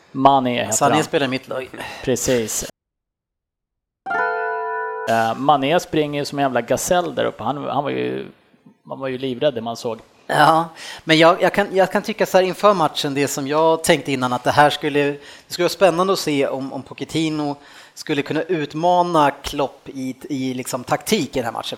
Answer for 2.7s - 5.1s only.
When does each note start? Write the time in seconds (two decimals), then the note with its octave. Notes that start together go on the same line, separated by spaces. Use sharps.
4.06 G5
4.10 F5
4.14 A4
4.18 B4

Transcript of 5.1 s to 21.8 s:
Eh, Mané springer ju som en jävla gasell där uppe. Han, han var ju, man var ju livrädd det man såg. Ja, men jag, jag, kan, jag kan tycka så här inför matchen, det som jag tänkte innan, att det här skulle, det skulle vara spännande att se om, om Pochettino skulle kunna utmana Klopp i, i liksom taktik i den här matchen.